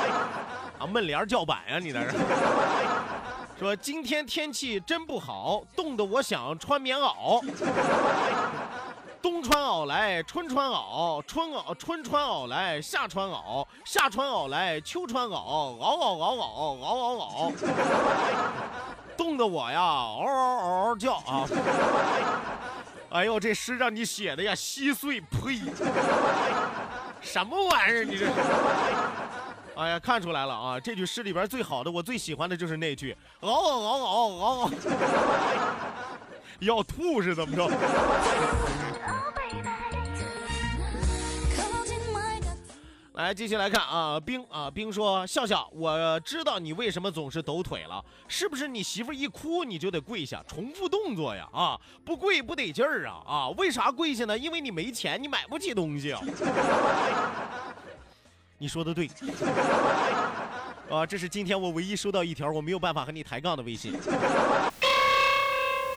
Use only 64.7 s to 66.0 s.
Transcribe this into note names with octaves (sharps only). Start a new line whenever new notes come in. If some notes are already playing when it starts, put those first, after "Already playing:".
C5 C#5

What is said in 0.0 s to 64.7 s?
啊，闷帘叫板呀，你那是？说今天天气真不好，冻得我想穿棉袄。冬穿袄来，春穿袄，春袄春穿袄来，夏穿袄，夏穿袄来，秋穿袄，袄袄袄袄袄袄袄，冻得我呀，嗷嗷嗷嗷叫啊！”哎呦，这诗让你写的呀，稀碎！呸，什么玩意儿？你这……哎呀，看出来了啊！这句诗里边最好的，我最喜欢的就是那句“嗷嗷嗷嗷嗷嗷”，要吐是怎么着？来，继续来看啊，冰啊，冰说：“笑笑，我知道你为什么总是抖腿了，是不是你媳妇一哭你就得跪下，重复动作呀？啊，不跪不得劲儿啊！啊，为啥跪下呢？因为你没钱，你买不起东西。你说的对，啊，这是今天我唯一收到一条我没有办法和你抬杠的微信。”